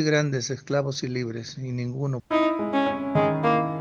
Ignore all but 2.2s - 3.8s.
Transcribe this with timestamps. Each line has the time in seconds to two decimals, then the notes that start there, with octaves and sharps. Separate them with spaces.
2.31 D#4 E4
2.59 G#3
2.73 C#4
2.86 C#4
3.15 D#3 G#3
3.43 A#3 E4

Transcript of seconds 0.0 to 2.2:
y grandes, esclavos y libres, y ninguno